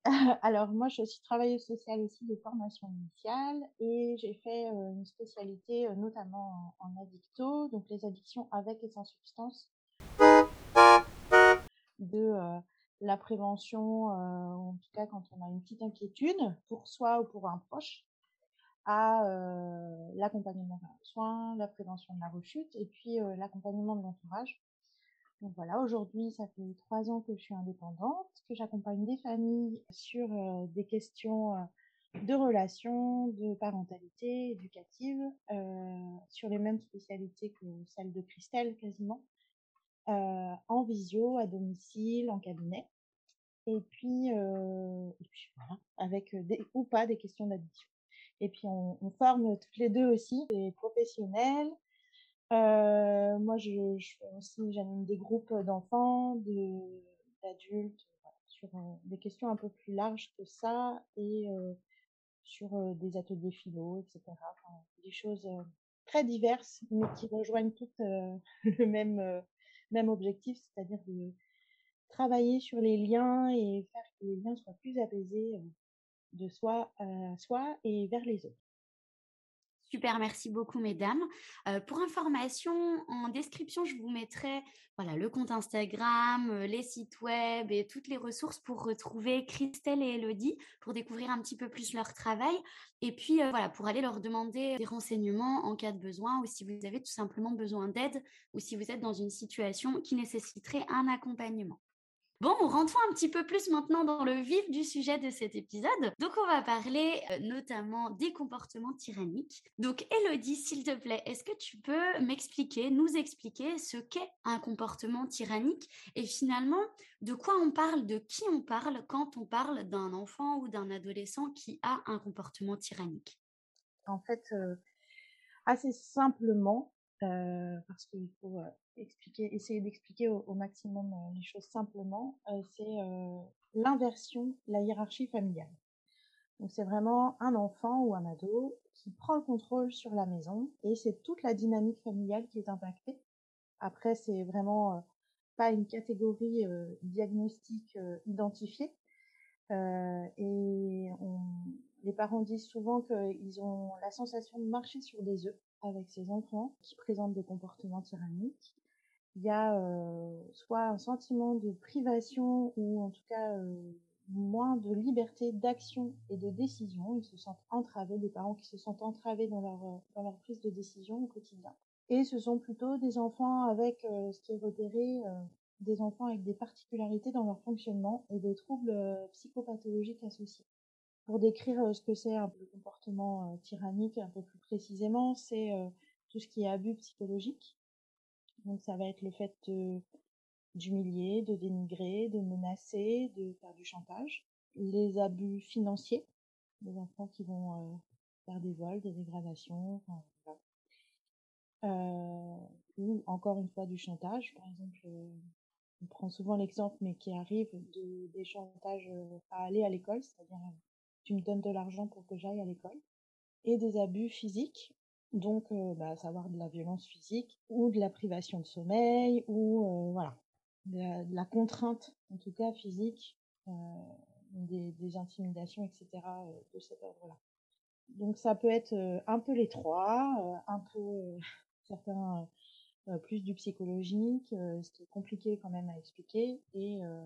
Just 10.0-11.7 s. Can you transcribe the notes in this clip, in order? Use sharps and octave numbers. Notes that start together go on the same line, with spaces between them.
D#4 G#4 B4
F4 A#4 D5 G#5
F#4 A#4 D#5 F#5